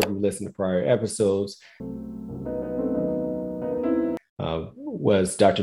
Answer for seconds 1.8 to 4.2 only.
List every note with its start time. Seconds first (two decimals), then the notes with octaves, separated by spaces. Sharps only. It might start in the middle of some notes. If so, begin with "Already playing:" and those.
Already playing: C2 C3 F#3 A3 C4
2.29 C2 C3 F#3
2.45 B3 D#4
2.62 B3 D#4
2.78 A3 C4
2.94 D#2 D#3 F#3 B3 D#4
3.61 D#2 D#3 F#3 B3 D#4
3.72 D#4
3.83 C4 E4